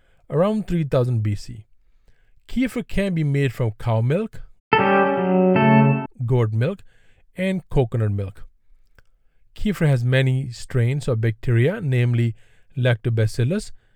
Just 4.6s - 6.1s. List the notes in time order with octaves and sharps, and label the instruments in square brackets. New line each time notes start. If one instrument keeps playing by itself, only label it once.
[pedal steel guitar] A4
G3 C#4 G4
F#3
C#3 A3 A4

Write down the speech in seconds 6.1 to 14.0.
goat milk, and coconut milk. Kefir has many strains of bacteria, namely Lactobacillus,